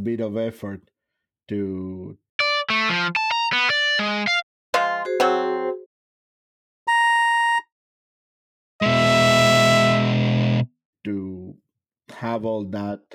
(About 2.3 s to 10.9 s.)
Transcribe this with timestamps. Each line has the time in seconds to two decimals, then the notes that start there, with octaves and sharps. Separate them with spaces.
2.40 D5
2.70 A3
2.89 F3
3.16 A5
3.31 A#5
3.53 B3
3.70 D5
3.99 G#3
4.27 F5
4.74 F3 G#3 F4
5.05 F#4 G#4 C5
5.20 F#3 C4
6.88 A#5
8.82 B2 G#3 E5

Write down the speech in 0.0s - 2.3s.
bit of effort to